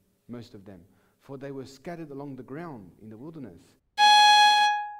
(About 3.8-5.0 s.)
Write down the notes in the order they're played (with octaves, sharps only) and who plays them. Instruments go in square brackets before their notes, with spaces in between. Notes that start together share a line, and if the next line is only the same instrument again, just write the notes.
[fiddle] G#5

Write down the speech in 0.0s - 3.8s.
most of them, for they were scattered along the ground in the wilderness.